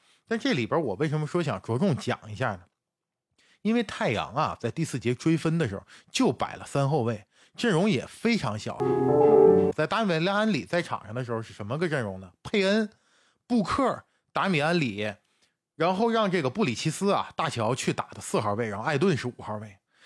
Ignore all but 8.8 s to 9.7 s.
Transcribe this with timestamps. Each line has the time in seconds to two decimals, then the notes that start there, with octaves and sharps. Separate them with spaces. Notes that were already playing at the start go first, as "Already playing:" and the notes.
Already playing: C3 F3 F#4 G#4
8.91 C3
9.08 D3 A4
9.20 G#4
9.27 A3 G4 A4
9.45 F#2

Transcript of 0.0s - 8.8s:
但这里边我为什么说想着重讲一下呢？因为太阳啊，在第四节追分的时候就摆了三后卫，阵容也非常小。